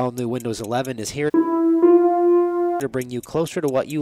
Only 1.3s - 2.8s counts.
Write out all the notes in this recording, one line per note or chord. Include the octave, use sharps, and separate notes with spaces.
E4
F4